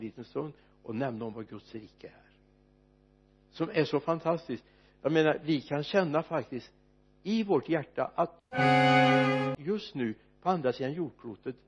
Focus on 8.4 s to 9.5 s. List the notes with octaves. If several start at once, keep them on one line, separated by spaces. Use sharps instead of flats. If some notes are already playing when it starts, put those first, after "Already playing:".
C#3 C4 G#4 F#5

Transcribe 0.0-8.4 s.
liten stund och nämna om vad Guds rike är. Som är så fantastiskt. Jag menar vi kan känna faktiskt i vårt hjärta att